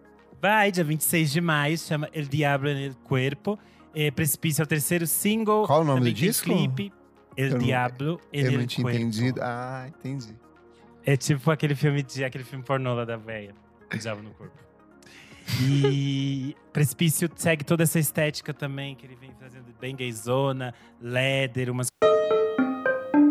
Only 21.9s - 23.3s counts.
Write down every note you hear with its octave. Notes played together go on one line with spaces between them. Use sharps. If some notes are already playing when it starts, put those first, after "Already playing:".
A4 D#5
A4
C4
C5
D4